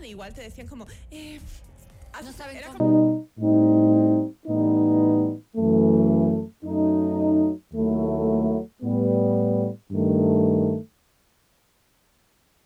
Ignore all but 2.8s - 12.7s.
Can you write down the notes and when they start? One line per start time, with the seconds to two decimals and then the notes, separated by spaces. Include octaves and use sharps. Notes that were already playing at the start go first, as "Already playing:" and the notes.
Already playing: B2 G3 D#4
3.37 A2 G3 C4 D#4
4.46 A2 E3 G3 B3 D#4
5.56 F#2 E3 A3
6.63 F#2 F#3 A3 D#4
7.72 D#2 D#3 F#3 A3 E4
8.81 A2 G3 B3
9.89 G2 D#3 A3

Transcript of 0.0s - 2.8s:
E igual te decían como, eh, No saben era cómo.